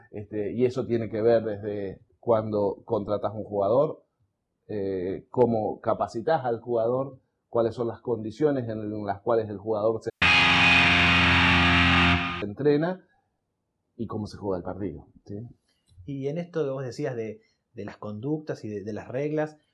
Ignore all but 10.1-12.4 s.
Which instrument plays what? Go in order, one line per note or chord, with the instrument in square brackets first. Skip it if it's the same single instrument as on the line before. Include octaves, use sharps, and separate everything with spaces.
[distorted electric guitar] F2 G#4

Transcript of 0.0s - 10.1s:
este, y eso tiene que ver desde cuando contratas un jugador eh, cómo capacitas al jugador, cuáles son las condiciones en las cuales el jugador se